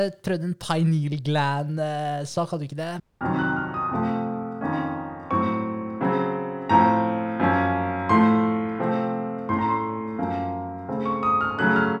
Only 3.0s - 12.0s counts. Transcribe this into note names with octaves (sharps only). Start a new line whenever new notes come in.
F2 C3 D#3 F#3 F6
F#6
F6
D#6
C3 F3 A3
F2 D#3 A#3 C#4
A2 F#3 C4 C#6
C#3 F#3 C4
A2 F3 C4 A#5
F#2 F3 A#3 C#4
A2 F3 A3 C6
C3 F3 A3 C4
A2 A3 C#4 C6
A#5
C6
F#2 F3 A#3
C#3 A3 C4
C#6
D#6
F6
C#3 F#3 A3 C#4 F#6
F6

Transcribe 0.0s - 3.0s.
prøvd en pineal gland-sak, hadde du ikke det?